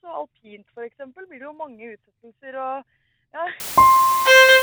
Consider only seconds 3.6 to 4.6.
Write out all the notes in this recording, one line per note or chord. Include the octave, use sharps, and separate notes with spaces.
C6
C5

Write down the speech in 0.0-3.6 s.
Så alpint f.eks. blir det jo mange utsettelser, og ja,